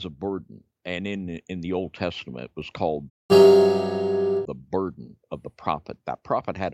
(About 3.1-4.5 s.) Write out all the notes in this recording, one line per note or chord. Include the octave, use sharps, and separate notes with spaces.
G2 C3 F#3 C#4 D#4 E5